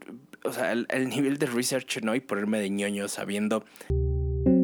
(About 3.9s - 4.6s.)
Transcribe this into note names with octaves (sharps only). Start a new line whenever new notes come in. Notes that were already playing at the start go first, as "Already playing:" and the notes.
Already playing: D2 C3 G4
F#3 C4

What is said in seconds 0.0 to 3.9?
o sea, el, el, nivel de research, ¿no? Y ponerme de ñoño sabiendo